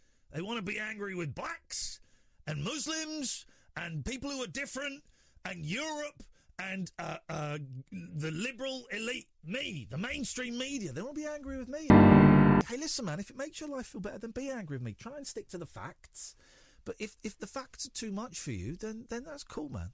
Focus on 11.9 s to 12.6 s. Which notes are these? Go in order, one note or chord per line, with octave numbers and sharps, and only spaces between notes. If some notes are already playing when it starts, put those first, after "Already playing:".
Already playing: G1 G2 G3 A#3 D#4 F4
G1